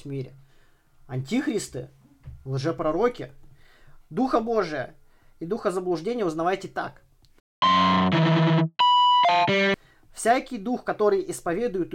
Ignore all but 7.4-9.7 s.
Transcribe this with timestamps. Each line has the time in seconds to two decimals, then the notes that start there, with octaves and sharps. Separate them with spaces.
7.64 F#2 C6
8.13 D#3 E3
8.80 B5
9.25 F5 A5
9.49 G3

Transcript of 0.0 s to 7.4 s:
в мире. Антихристы, лжепророки, Духа Божия и духа заблуждения узнавайте так.